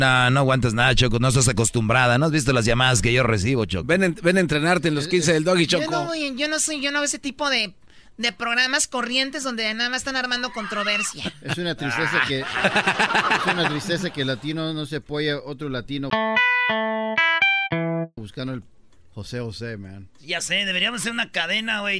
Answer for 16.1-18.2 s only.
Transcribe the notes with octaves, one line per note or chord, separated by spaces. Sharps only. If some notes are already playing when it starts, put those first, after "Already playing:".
A3
B4
A3
E4
G5
E3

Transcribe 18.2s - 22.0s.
buscando el José José, man. Ya sé, deberíamos hacer una cadena, güey.